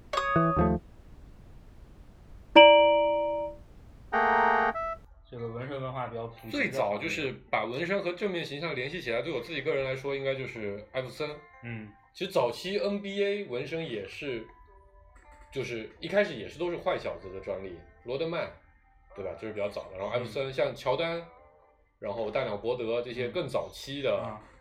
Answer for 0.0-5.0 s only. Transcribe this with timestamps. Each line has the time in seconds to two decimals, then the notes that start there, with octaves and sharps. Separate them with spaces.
0.13 C#5 D#6
0.36 E3
0.56 D#2 F3 A3
2.56 E4 D5 A#5 D7 F#7
4.13 A3 A#3 G#4 F#5 G5 A#5
4.75 E5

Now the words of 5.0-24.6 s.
这个纹身文化比较普及。最早就是把纹身和正面形象联系起来，对我自己个人来说，应该就是艾弗森。嗯，其实早期 NBA 纹身也是，就是一开始也是都是坏小子的专利，罗德曼，对吧？就是比较早的。然后艾弗森，像乔丹，然后大鸟伯德这些更早期的啊